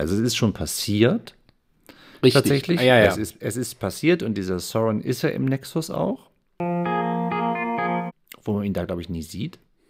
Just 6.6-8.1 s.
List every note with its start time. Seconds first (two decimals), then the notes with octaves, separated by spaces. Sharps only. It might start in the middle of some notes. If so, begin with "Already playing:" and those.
Already playing: F3
6.86 A#3 G#4
7.32 A#3 G#4
7.55 F4
7.78 F3 G#4